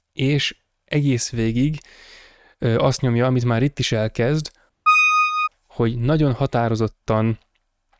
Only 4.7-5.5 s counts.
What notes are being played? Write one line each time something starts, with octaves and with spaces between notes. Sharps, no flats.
D#6